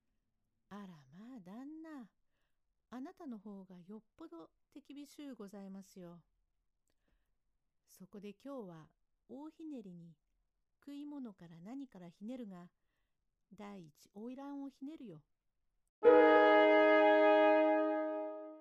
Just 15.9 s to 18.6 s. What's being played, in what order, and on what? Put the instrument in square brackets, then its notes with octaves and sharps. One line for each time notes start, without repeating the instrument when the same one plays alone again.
[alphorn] D#4 [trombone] G#4 [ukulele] A#4 B4